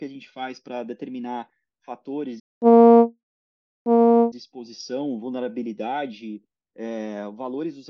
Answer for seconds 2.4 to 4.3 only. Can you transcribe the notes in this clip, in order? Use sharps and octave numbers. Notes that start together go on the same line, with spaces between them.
A#3
A#3